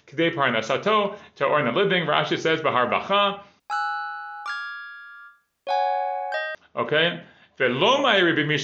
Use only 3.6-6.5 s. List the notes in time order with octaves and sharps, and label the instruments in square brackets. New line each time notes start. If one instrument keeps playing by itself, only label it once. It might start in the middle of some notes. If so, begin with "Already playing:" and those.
[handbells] G#5 E6 F#6
D6 F6 G#6
C#5 F#5 G#5
D#5 G6